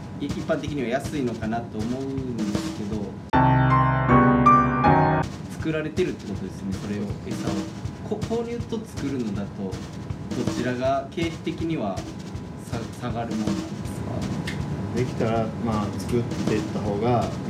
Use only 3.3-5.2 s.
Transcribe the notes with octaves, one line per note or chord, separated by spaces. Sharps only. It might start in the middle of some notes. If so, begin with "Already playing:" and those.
C2 C3 D#3 A5
C6
C#2 B2 G3 B3 C#6
D6
G1 F#2 D#3 F#3 G#5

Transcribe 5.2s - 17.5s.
作られてるってことですよねそれを餌を。こ購入と作るのだとどちらが経費的にはさ下がるものなんですか？できたら、まあ、作っていった方が